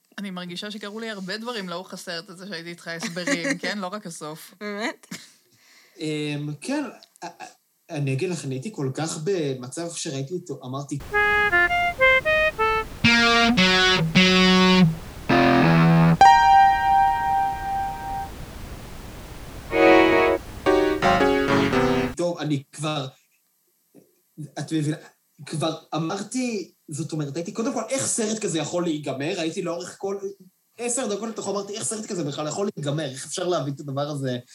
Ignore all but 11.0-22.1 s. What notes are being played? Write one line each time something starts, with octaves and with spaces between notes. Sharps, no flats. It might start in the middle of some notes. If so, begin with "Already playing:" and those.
G#4
F4
F5
C5
D#5
A4
A#3
F#3
F#3
C3 F4
E2 E3
G5 A#5
E4 F#4 G#4 A#4 C#5 D#5
D#4 F#4 G4 C#5
G#1 F#3 C#5 F5 G5 C6
C#4 F#4 G#4 C#5
F#2 A2 C#3
E2 C3 B3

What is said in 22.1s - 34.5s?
טוב, אני כבר... את מבינה? כבר אמרתי, זאת אומרת, הייתי, קודם כל, איך סרט כזה יכול להיגמר? הייתי לאורך כל... עשר דקות לתוכו אמרתי, איך סרט כזה בכלל יכול להיגמר? איך אפשר להביא את הדבר הזה